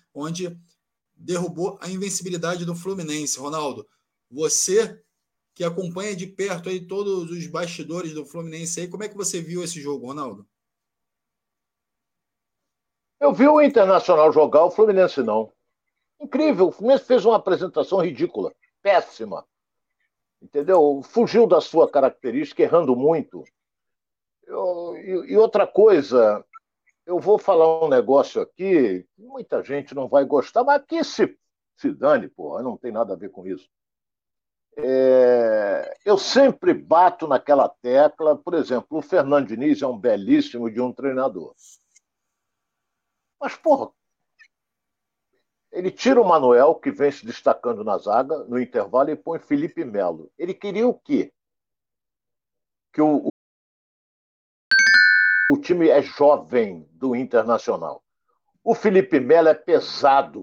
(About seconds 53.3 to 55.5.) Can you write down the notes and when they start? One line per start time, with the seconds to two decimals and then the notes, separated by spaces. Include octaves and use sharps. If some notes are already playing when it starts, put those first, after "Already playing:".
54.71 G6
54.79 C#7
54.87 A6
54.94 F#6